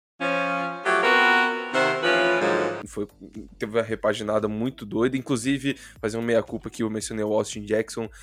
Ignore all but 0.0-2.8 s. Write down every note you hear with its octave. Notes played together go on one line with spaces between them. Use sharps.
F3 C#4
F3 F#3 A3 F#4 G4
B3 C4 F4 F#4 A#4 B4
C3 D#3 C4 C5 E5 F#5
E3 F3 A3 C#4 F4 B4
G#2 D3 D#3 F3 F#3 G#3